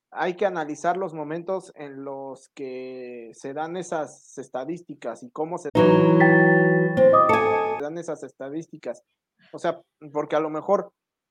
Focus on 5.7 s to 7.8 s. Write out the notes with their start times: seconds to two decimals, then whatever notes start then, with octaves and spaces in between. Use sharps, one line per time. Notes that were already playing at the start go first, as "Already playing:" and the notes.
5.75 E3 F#3 D#4 B4
6.20 G5 A6 B6
6.97 C4 C5
7.13 D#5 D6 D#6
7.29 A4 G#5 C#7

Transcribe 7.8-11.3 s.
dan esas estadísticas. O sea, porque a lo mejor